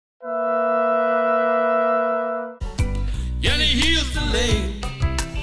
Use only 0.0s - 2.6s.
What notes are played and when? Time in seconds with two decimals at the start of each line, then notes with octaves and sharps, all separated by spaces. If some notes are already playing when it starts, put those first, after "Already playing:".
0.24 A#3 B4 E5